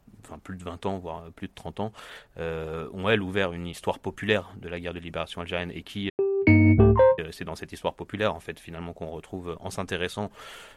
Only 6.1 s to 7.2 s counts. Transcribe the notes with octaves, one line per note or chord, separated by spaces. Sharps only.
G4
G2 A#3 D#4 C#7
C2 G#2 A3 G4
C5 A#5 C6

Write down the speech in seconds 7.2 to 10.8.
euh, c'est dans cette histoire populaire en fait finalement qu'on retrouve en s'intéressant